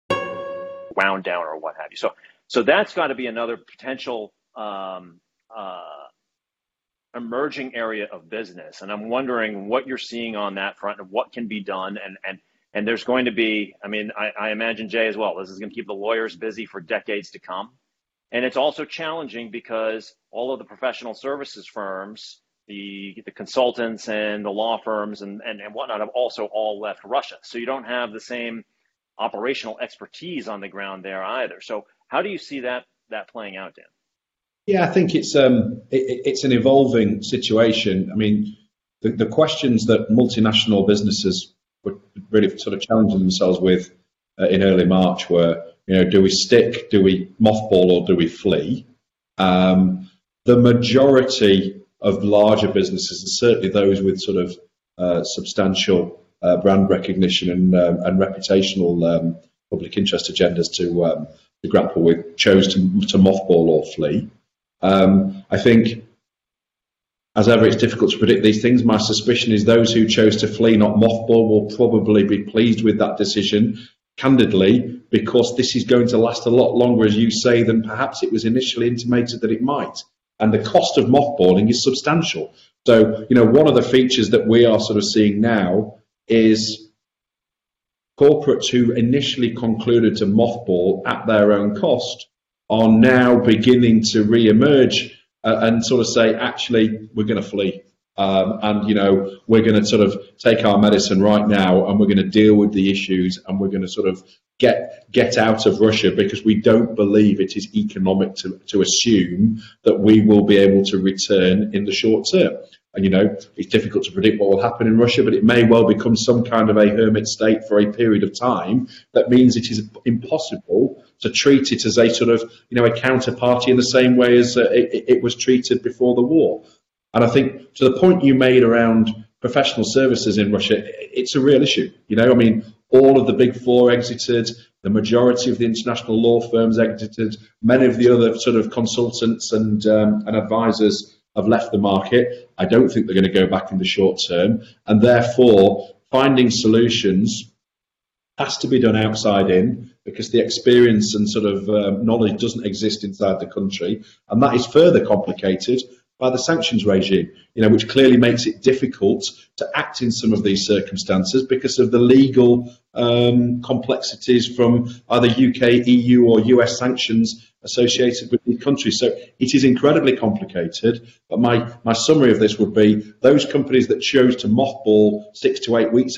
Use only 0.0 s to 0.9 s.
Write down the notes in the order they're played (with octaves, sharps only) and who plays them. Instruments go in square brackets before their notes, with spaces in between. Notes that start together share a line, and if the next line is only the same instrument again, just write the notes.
[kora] C#5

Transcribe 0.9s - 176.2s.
wound down or what have you. So, so that's got to be another potential um, uh, emerging area of business. And I'm wondering what you're seeing on that front and what can be done and, and and there's going to be, I mean, I, I imagine Jay as well. This is going to keep the lawyers busy for decades to come. And it's also challenging because all of the professional services firms, the, the consultants and the law firms and, and, and whatnot have also all left Russia. So you don't have the same operational expertise on the ground there either. So how do you see that, that playing out, Dan? Yeah, I think it's um, it, it's an evolving situation. I mean, the, the questions that multinational businesses were really sort of challenging themselves with uh, in early March were, you know, do we stick, do we mothball, or do we flee? Um, the majority of larger businesses, and certainly those with sort of uh, substantial uh, brand recognition and, um, and reputational um, public interest agendas to, um, to grapple with, chose to, to mothball or flee. Um, I think as ever, it's difficult to predict these things. My suspicion is those who chose to flee, not mothball, will probably be pleased with that decision, candidly, because this is going to last a lot longer, as you say, than perhaps it was initially intimated that it might. And the cost of mothballing is substantial. So, you know, one of the features that we are sort of seeing now is corporates who initially concluded to mothball at their own cost are now beginning to re-emerge uh, and sort of say, actually, we're going to flee. Um, and you know we're going to sort of take our medicine right now, and we're going to deal with the issues, and we're going to sort of get get out of Russia because we don't believe it is economic to, to assume that we will be able to return in the short term. And you know it's difficult to predict what will happen in Russia, but it may well become some kind of a hermit state for a period of time. That means it is impossible to treat it as a sort of you know a counterparty in the same way as uh, it, it was treated before the war. And I think to the point you made around professional services in Russia, it's a real issue. You know, I mean, all of the big four exited, the majority of the international law firms exited, many of the other sort of consultants and um, and advisors have left the market. I don't think they're going to go back in the short term, and therefore finding solutions has to be done outside in because the experience and sort of um, knowledge doesn't exist inside the country, and that is further complicated by the sanctions regime, you know, which clearly makes it difficult to act in some of these circumstances because of the legal um, complexities from either UK, EU, or US sanctions associated with these countries. So it is incredibly complicated. But my, my summary of this would be those companies that chose to mothball six to eight weeks